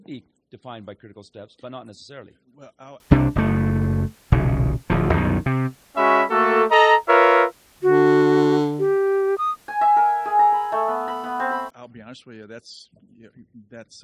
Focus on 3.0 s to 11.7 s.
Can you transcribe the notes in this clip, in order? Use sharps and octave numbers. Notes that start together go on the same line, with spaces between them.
C2 C3 D4
F#1 A3
D#1 B1 C#3
D1 D2 F3
C2 F#2 B2 D#3
C3
G#3 C#4 F#4 E5 B5
A3 A#3 F#4 A4
A4 D#5 A#5
F4 A#4 B4 C#5 E5
D3 F#4
G4
D#6
G#5
E5
A#4
G#4
A#5
B5
A3
B3
B5
B3
C4
B5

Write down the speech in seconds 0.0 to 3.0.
be defined by critical steps, but not necessarily? Well, I'll,